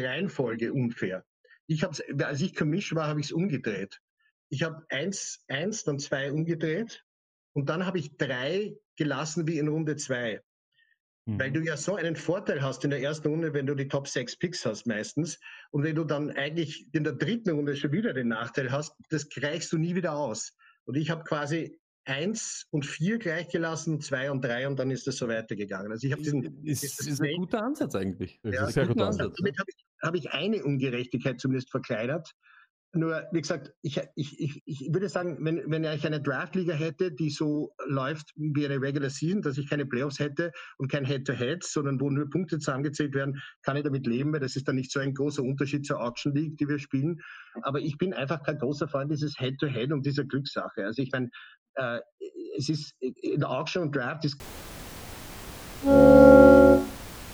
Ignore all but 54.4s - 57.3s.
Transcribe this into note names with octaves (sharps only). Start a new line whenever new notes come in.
D2 C#4